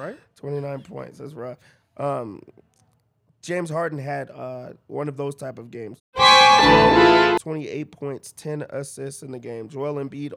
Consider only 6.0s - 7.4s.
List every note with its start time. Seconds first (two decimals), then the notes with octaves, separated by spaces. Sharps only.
6.19 C5 G5 G#5 C#6 D6 B6
6.61 A1 D2 E3 B4 A5
6.91 E4 F4 G#4 A4 B4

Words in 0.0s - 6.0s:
right. 29 points. That's rough. Um, James Harden had uh, one of those type of games.